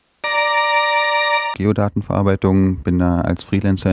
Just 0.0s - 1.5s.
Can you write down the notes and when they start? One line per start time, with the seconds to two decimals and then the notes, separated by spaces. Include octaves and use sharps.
0.24 D5 A#5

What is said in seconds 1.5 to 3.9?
Geodatenverarbeitung, bin da als Freelancer